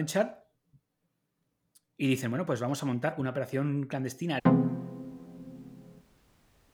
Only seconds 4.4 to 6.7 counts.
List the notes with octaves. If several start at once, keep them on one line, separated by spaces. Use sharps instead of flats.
C3 E3 F3 G#3 B3 C4